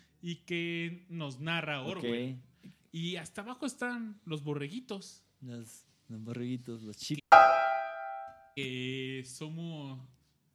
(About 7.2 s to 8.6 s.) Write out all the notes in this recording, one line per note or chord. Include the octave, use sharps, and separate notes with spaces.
E5 G5 D#6 F6